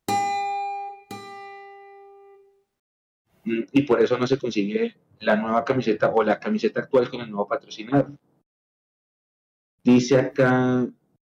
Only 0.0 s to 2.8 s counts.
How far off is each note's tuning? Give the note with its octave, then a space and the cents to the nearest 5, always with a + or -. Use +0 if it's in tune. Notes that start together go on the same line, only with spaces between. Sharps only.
G4 +40
G4 +25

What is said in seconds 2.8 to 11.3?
Mm, y por eso no se consigue la nueva camiseta o la camiseta actual con el nuevo patrocinador. Dice acá